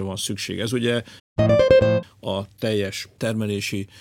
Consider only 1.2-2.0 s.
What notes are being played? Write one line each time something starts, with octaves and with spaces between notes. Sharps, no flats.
A2 F3 D#5
D5
C5
C5
A2 F3 C5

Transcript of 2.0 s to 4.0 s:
a teljes termelési